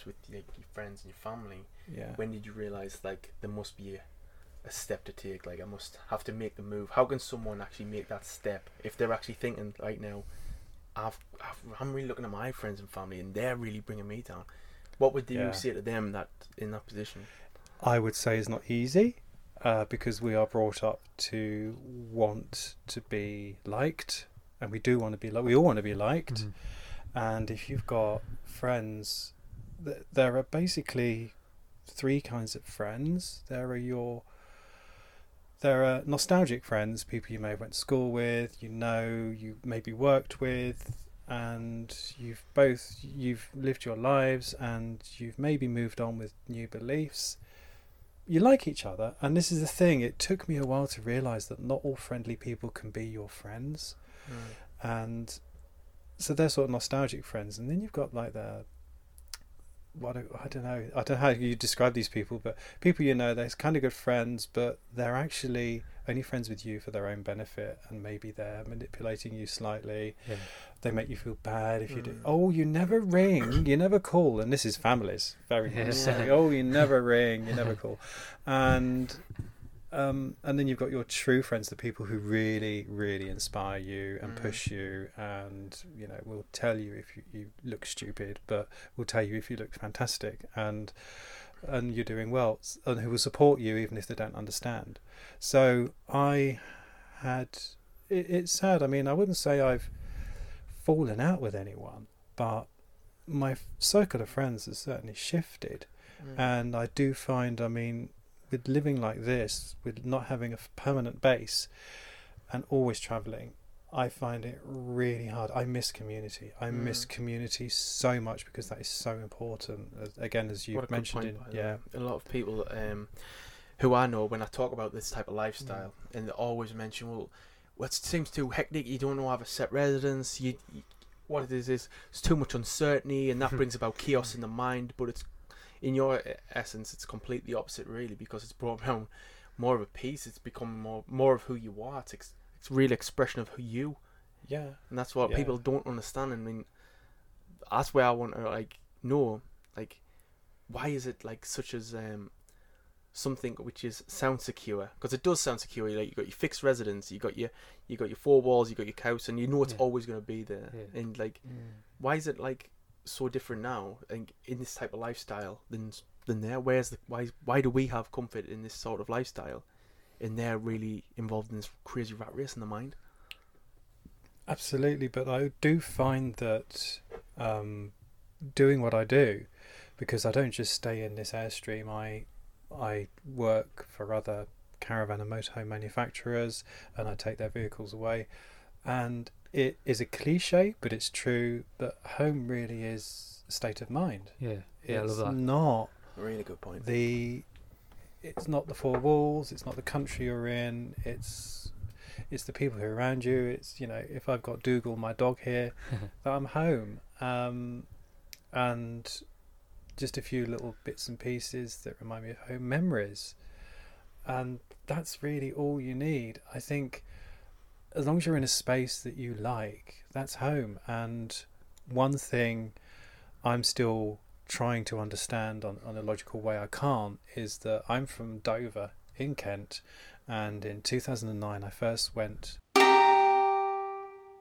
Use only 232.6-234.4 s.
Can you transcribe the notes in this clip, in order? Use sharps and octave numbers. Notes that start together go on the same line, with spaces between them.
G4 A#5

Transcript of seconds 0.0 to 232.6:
with like, your friends and your family, yeah. when did you realize like there must be a, a step to take? Like I must have to make the move. How can someone actually make that step if they're actually thinking right now? I've, I've I'm really looking at my friends and family, and they're really bringing me down. What would you Yeah. say to them that in that position? I would say is not easy uh, because we are brought up to want to be liked, and we do want to be like we all want to be liked. Mhm. And if you've got friends, th- there are basically three kinds of friends. There are your there are nostalgic friends, people you may have went to school with, you know, you maybe worked with, and you've both you've lived your lives and you've maybe moved on with new beliefs. You like each other, and this is the thing. It took me a while to realize that not all friendly people can be your friends, and so they're sort of nostalgic friends. And then you've got like the what do- I don't know. I don't know how you describe these people, but people you know, they're kind of good friends, but they're actually only friends with you for their own benefit, and maybe they're manipulating you slightly. Yeah. They make you feel bad if you do. Mm. Oh, you never ring, you never call, and this is families very Yeah. much so. Oh, you never ring, you never call, and um, and then you've got your true friends, the people who really, really inspire you and Mm. push you, and you know will tell you if you, you look stupid, but will tell you if you look fantastic, and and you're doing well, and who will support you even if they don't understand. So I had. It, it's sad. I mean, I wouldn't say I've fallen out with anyone, but my circle of friends has certainly shifted Mm. and I do find, I mean, with living like this, with not having a permanent base and always traveling, I find it really hard. I miss community. I miss Mm. community so much because that is so important. As- Again, as you mentioned, in, yeah, a lot of people um, who I know when I talk about this type of lifestyle, and they always mention, well, well, it seems too hectic. You don't know have a set residence. You, you- what it is is it's too much uncertainty, and that brings about chaos in the mind. But it's in your essence, it's completely opposite, really, because it's brought around more of a peace. It's become more more of who you are. It's ex- it's real expression of who you, yeah, and that's what Yeah. people don't understand. I mean, that's where I want to like know, like, why is it like such as um something which is sound secure? Because it does sound secure. Like you got your fixed residence, you got your you got your four walls, you got your house, and you know it's Yeah. always going to be there. Yeah. And like, why is it like so different now? In this type of lifestyle than than there? Where's the why? Why do we have comfort in this sort of lifestyle? And they're really involved in this crazy rat race in the mind. Absolutely, but I do find that um, doing what I do, because I don't just stay in this airstream. I I work for other caravan and motorhome manufacturers, and I take their vehicles away. And it is a cliche, but it's true that home really is a state of mind. Yeah, yeah, I it's love that. not Really good point. the it's not the four walls it's not the country you're in it's it's the people who are around you it's you know if i've got dougal my dog here that i'm home um and just a few little bits and pieces that remind me of home memories and that's really all you need i think as long as you're in a space that you like, that's home. And one thing I'm still trying to understand on, on a logical way I can't is that I'm from Dover in Kent and in 2009 I first went